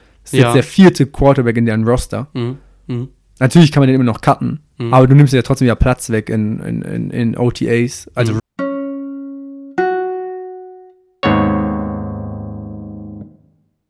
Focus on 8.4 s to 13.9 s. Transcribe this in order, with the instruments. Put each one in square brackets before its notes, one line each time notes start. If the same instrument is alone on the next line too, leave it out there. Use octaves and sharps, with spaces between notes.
[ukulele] C#4
F#4
[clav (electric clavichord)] D#2 G#2 B3 C4 C#5